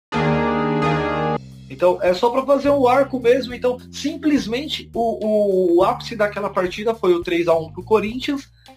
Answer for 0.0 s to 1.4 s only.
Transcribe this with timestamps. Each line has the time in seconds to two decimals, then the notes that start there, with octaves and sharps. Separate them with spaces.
0.12 D#2 D#3 A#3 D4 G#4
0.82 D#2 D#3 A#3 D4 G#4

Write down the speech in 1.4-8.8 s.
Então é só para fazer um arco mesmo. Então simplesmente o, o, o, ápice daquela partida foi o 3 a 1 pro Corinthians.